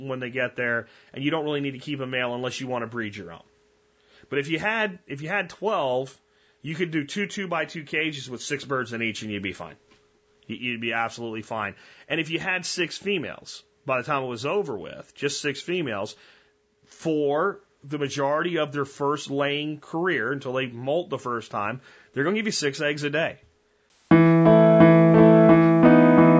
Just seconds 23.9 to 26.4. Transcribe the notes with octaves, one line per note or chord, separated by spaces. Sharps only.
E3
A3 E4
E3
A3 E4
E3
B3 D#4
E3